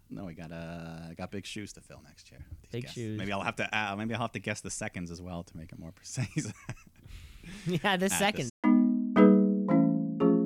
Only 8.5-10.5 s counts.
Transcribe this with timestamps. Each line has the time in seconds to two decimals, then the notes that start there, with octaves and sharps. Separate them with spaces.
8.64 G#3 B3 D#4
9.16 G3 A#3 D#4 G#4 B4
9.69 E3 A3 C#4 E4
10.20 F3 A3 C#4 F4 G#4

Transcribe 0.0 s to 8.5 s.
No, we got uh, got big shoes to fill next year. Big shoes. Maybe I'll have to. Uh, maybe I'll have to guess the seconds as well to make it more precise. Yeah, the the seconds.